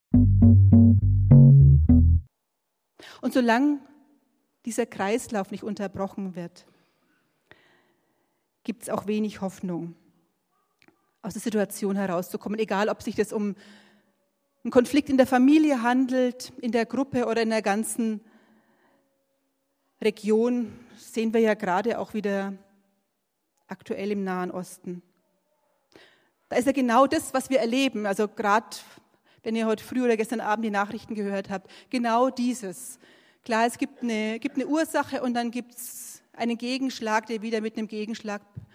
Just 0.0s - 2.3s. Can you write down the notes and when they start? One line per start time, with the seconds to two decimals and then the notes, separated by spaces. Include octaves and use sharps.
0.14 G1 B3
0.42 G2 A#3
0.72 G2 A#3
1.02 G1
1.31 C#3 A#3
1.60 D#2
1.89 E1 B3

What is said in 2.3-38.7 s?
Und solange dieser Kreislauf nicht unterbrochen wird, gibt es auch wenig Hoffnung, aus der Situation herauszukommen, egal ob sich das um einen Konflikt in der Familie handelt, in der Gruppe oder in der ganzen Region, sehen wir ja gerade auch wieder aktuell im Nahen Osten. Da ist ja genau das, was wir erleben. Also gerade, wenn ihr heute früh oder gestern Abend die Nachrichten gehört habt, genau dieses. Klar, es gibt eine, gibt eine Ursache und dann gibt es einen Gegenschlag, der wieder mit einem Gegenschlag